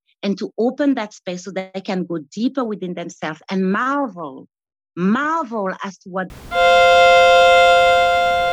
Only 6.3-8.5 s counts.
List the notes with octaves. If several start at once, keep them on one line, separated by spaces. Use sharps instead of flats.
C5 F5